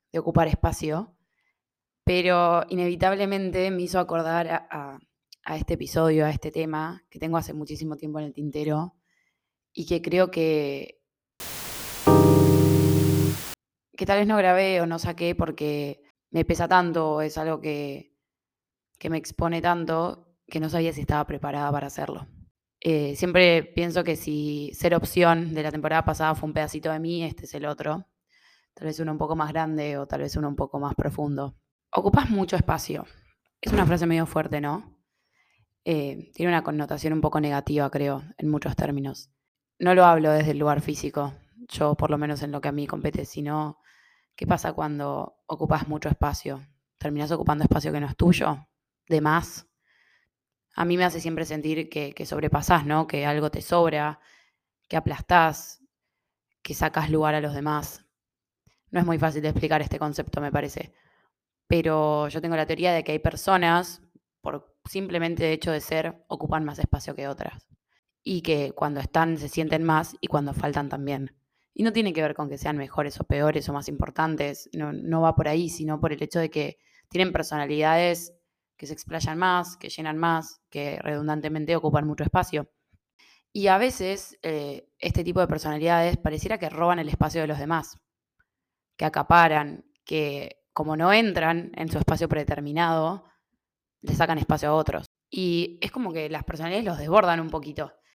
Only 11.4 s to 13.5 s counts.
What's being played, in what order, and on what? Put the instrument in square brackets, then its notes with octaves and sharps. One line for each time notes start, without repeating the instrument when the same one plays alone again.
[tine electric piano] G2 C#3 E3 D#4 G4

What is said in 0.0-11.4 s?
ocupar espacio. Pero inevitablemente me hizo acordar a a este episodio, a este tema que tengo hace muchísimo tiempo en el tintero y que creo que,